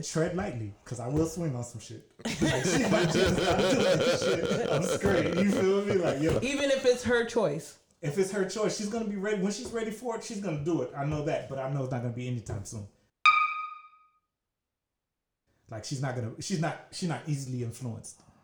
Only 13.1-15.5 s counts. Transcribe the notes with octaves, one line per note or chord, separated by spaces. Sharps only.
D#6 D7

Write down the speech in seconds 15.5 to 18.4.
Like she's not gonna, she's not, she's not easily influenced.